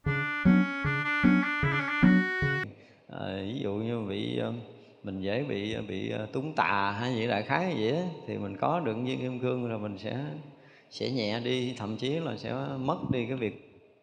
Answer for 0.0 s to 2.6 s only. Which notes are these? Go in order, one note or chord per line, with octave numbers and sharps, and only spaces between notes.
C#3 D4
F#3 B3 C#4 D4
C#3 D4
D4
F#3 B3 C#4 D4
D4
C#3 E4
D4
C#4
D4
F#3 B3 D4 F#4
C#3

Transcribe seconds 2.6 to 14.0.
à, ví dụ như bị ờ, mình dễ bị ờ, bị túng tà hay gì đại khái gì đó, thì mình có được viên kim cương là mình sẽ sẽ nhẹ đi thậm chí là sẽ mất đi cái việc